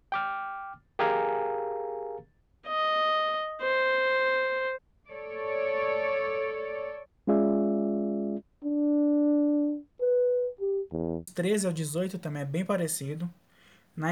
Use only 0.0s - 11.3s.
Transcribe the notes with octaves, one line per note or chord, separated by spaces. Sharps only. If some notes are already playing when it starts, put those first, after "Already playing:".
G5 D6 F6
G4 G#4 A#4 F5 G#5 A#5
D#5
C5
A4 C#5 D5
G#3 C#4 F4 G#4 D5 E5
D4
B4
G4
E2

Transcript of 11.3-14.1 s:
13 ao 18, também é bem parecido. Na